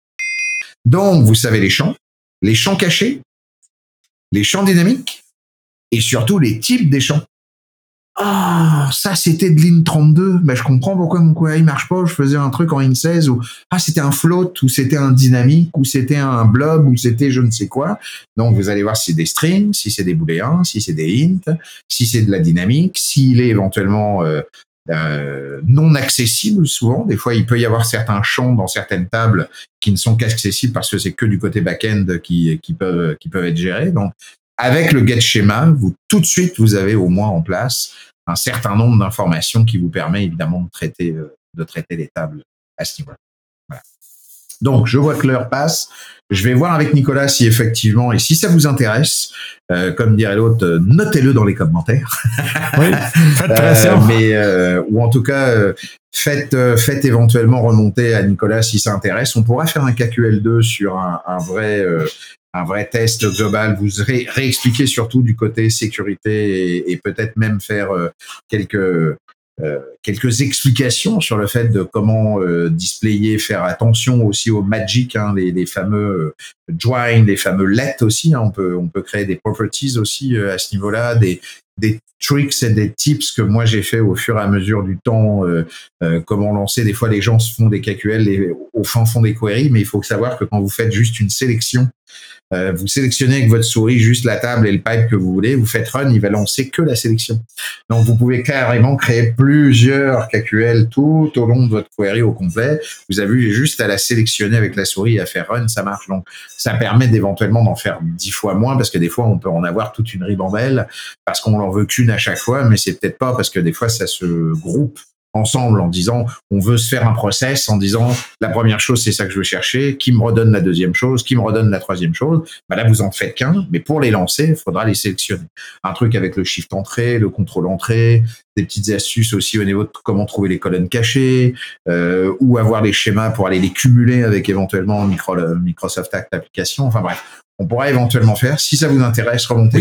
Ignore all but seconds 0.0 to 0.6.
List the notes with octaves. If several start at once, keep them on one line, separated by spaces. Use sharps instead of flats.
C7 D#7
D#7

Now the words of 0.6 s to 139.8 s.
Donc, vous savez les champs, les champs cachés, les champs dynamiques et surtout les types des champs. Ah, ça c'était de l'in 32. Ben, je comprends pourquoi mon query marche pas. Je faisais un truc en in 16 ou ah c'était un float ou c'était un dynamique ou c'était un blob ou c'était je ne sais quoi. Donc vous allez voir si c'est des strings, si c'est des booléens, si c'est des int, si c'est de la dynamique, s'il est éventuellement euh, euh, non accessible souvent. Des fois, il peut y avoir certains champs dans certaines tables qui ne sont qu'accessibles parce que c'est que du côté back-end qui, qui peuvent qui peuvent être gérés. Donc avec le get schéma, vous tout de suite vous avez au moins en place un certain nombre d'informations qui vous permet évidemment de traiter euh, de traiter les tables à ce niveau-là. Voilà. Donc, je vois que l'heure passe. Je vais voir avec Nicolas si effectivement, et si ça vous intéresse, euh, comme dirait l'autre, euh, notez-le dans les commentaires. Oui, faites pression. mais, ou en tout cas, faites, faites éventuellement remonter à Nicolas si ça intéresse. On pourra faire un KQL2 sur un, un vrai un vrai test global, vous réexpliquer surtout du côté sécurité et, peut-être même faire euh, quelques euh, quelques explications sur le fait de comment euh, displayer, faire attention aussi au magic, hein, les, les, fameux join, les fameux let aussi. Hein, on peut on peut créer des properties aussi à ce niveau-là, des tricks et des tips que moi j'ai fait au fur et à mesure du temps, comment lancer. Des fois, les gens se font des KQL au fin fond des queries, mais il faut savoir que quand vous faites juste une sélection euh, vous sélectionnez avec votre souris juste la table et le pipe que vous voulez, vous faites run, il va lancer que la sélection. Donc vous pouvez carrément créer plusieurs KQL tout au long de votre query au complet. Vous avez juste à la sélectionner avec la souris et à faire run, ça marche. Donc ça permet d'éventuellement d'en faire dix fois moins parce que des fois on peut en avoir toute une ribambelle parce qu'on n'en veut qu'une à chaque fois, mais c'est peut-être pas parce que des fois ça se groupe ensemble en disant on veut se faire un process en disant la première chose c'est ça que je veux chercher, qui me redonne la deuxième chose, qui me redonne la troisième chose. Bah là vous en faites qu'un, mais pour les lancer, il faudra les sélectionner. Un truc avec le shift entrée, le contrôle entrée, des petites astuces aussi au niveau de comment trouver les colonnes cachées euh, ou avoir les schémas pour aller les cumuler avec éventuellement Microsoft Act application. Enfin bref, on pourra éventuellement faire. Si ça vous intéresse, remonter